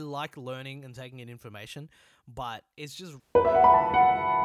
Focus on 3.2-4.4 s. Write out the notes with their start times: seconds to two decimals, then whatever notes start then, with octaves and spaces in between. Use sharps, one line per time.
3.35 B4
3.45 E5
3.54 F#5
3.64 B5
3.74 A5
3.94 F#5